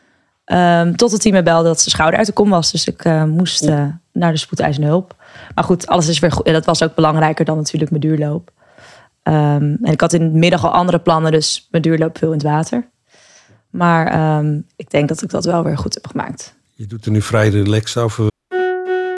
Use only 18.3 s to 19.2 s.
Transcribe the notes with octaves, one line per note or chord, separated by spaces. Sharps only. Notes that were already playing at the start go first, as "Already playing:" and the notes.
F#4
F#4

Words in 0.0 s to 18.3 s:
Ehm, tot het team me belde dat zijn schouder uit de kom was. Dus ik eh, moest eh, naar de spoedeisende hulp. Maar goed, alles is weer goed. En dat was ook belangrijker dan natuurlijk mijn duurloop. Ehm, en ik had in de middag al andere plannen, dus mijn duurloop viel in het water. Maar ehm, ik denk dat ik dat wel weer goed heb gemaakt. Je doet er nu vrij relaxed over.